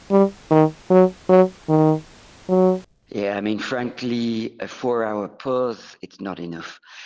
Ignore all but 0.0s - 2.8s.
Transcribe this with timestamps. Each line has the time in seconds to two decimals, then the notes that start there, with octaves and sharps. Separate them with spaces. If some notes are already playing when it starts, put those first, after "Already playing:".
0.11 G3
0.51 D#3
0.90 F#3
1.29 F#3
1.69 D#3
2.48 F#3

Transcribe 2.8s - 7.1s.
Yeah, I mean, frankly, a four hour pause, it's not enough.